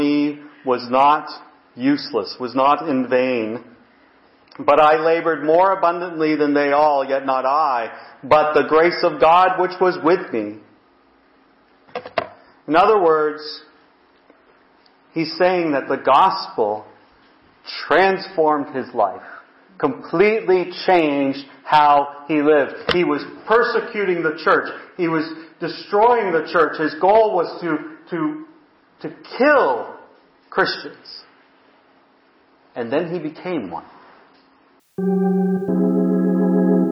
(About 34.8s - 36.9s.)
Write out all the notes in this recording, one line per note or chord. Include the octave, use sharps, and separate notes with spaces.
F#3 G4
F#3 C4 E4 G#4